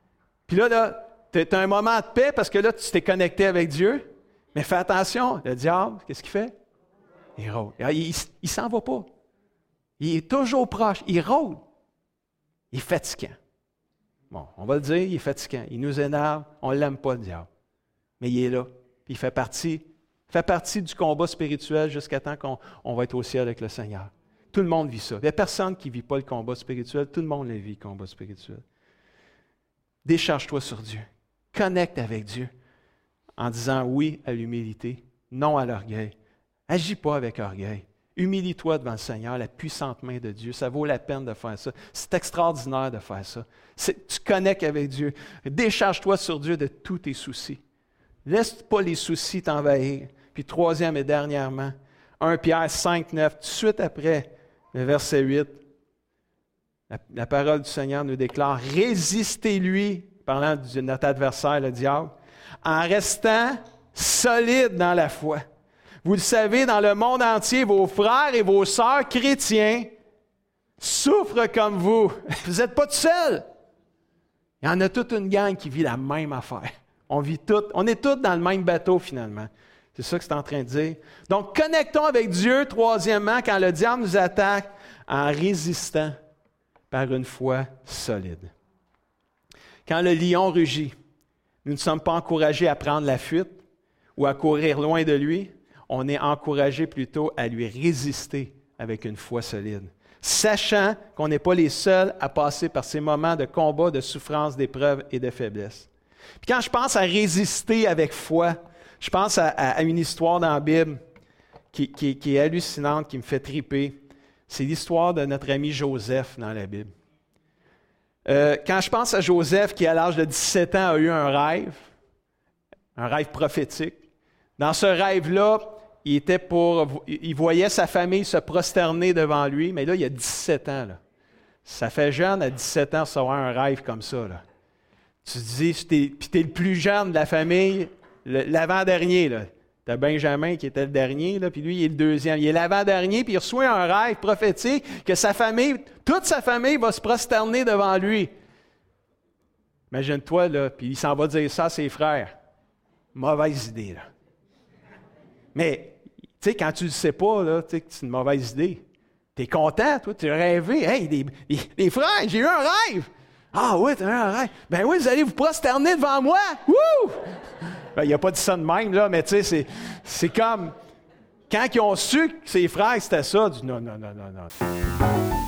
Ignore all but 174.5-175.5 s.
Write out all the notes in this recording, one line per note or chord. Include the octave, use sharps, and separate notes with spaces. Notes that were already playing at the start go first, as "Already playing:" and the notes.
F2
D#2 B2
E1 G#2 G#4 F#5
E4 F#4 F#5
D#1 D4 A5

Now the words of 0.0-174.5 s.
Puis là, là tu as un moment de paix parce que là, tu t'es connecté avec Dieu. Mais fais attention, le diable, qu'est-ce qu'il fait? Il rôde. Ah, il s'en va pas. Il est toujours proche. Il rôde. Il est fatigant. Bon, on va le dire, il est fatigant. Il nous énerve. On ne l'aime pas, le diable. Mais il est là. Il fait partie, fait partie du combat spirituel jusqu'à temps qu'on va être au ciel avec le Seigneur. Tout le monde vit ça. Il n'y a personne qui ne vit pas le combat spirituel. Tout le monde le vit, le combat spirituel. Décharge-toi sur Dieu. Connecte avec Dieu en disant oui à l'humilité, non à l'orgueil. Agis pas avec orgueil. Humilie-toi devant le Seigneur, la puissante main de Dieu. Ça vaut la peine de faire ça. C'est extraordinaire de faire ça. Tu connectes avec Dieu. Décharge-toi sur Dieu de tous tes soucis. Laisse pas les soucis t'envahir. Puis troisième et dernièrement, 1 Pierre 5, 9, tout de suite après le verset 8, la, la parole du Seigneur nous déclare, résistez-lui, parlant de notre adversaire, le diable, en restant solide dans la foi. Vous le savez, dans le monde entier, vos frères et vos sœurs chrétiens souffrent comme vous. Vous n'êtes pas tout seul. Il y en a toute une gang qui vit la même affaire. On vit tout, on est tous dans le même bateau finalement. C'est ça que c'est en train de dire. Donc, connectons avec Dieu, troisièmement, quand le diable nous attaque, en résistant par une foi solide. Quand le lion rugit, nous ne sommes pas encouragés à prendre la fuite ou à courir loin de lui. On est encouragés plutôt à lui résister avec une foi solide, sachant qu'on n'est pas les seuls à passer par ces moments de combat, de souffrance, d'épreuve et de faiblesse. Puis quand je pense à résister avec foi, je pense à, une histoire dans la Bible qui, qui est hallucinante, qui me fait triper. C'est l'histoire de notre ami Joseph dans la Bible. Euh, quand je pense à Joseph, qui à l'âge de 17 ans a eu un rêve, un rêve prophétique, dans ce rêve-là, il voyait sa famille se prosterner devant lui, mais là, il y a 17 ans. Là. Ça fait jeune à 17 ans avoir un rêve comme ça. Là. Tu te dis, puis tu es le plus jeune de la famille, l'avant-dernier. Là. T'as Benjamin qui était le dernier, puis lui, il est le deuxième. Il est l'avant-dernier, puis il reçoit un rêve prophétique que sa famille, toute sa famille va se prosterner devant lui. Imagine-toi, puis il s'en va dire ça à ses frères. Mauvaise idée, là. Mais, tu sais, quand tu le sais pas, là, tu sais que c'est une mauvaise idée. T'es content, toi, tu rêvé. Hey, les, frères, j'ai eu un rêve! Ah oui, t'as eu un rêve. Ben oui, vous allez vous prosterner devant moi. Wouh! Ben, il n'a pas dit ça de même, là, mais tu sais, c'est comme. Quand ils ont su que ses frères, c'était ça, dit non, non, non, non, non,